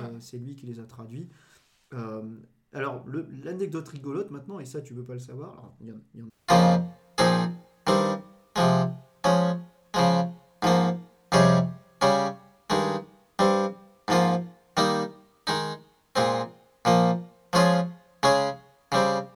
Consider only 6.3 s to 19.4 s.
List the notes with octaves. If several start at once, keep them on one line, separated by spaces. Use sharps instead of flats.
F2 C#3 F3 A#3 F4
A#2 F3 C4 D#4 G#4
G2 D#3 G3 C4
C3 F3 G#3
F3 G#3 C#4
C#3 F3 G#3
G#2 F3 A#3
F2 C3 G3 C#4 G#4
C#3 G3 C#4
G2 D#3 G#3
G2 G3 C4
G#2 F3 A#3 F4
D#3 G3 A#3 D#4
D#3 G#3 D#4
A#2 G#3 C4
A#2 F3 A#3
F3 G#3 C#4 F4 G#4
C#3 G#3 C#4 G#4
C#3 G3 C4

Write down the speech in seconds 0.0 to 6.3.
euh, c'est lui qui les a traduits. Euh, alors, l'anecdote rigolote maintenant, et ça tu veux pas le savoir, il y, y en